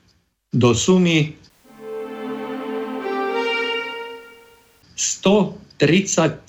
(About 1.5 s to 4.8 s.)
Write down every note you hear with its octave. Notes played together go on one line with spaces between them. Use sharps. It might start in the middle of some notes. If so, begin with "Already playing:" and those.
D3 A3 C4 A4
G4
A#4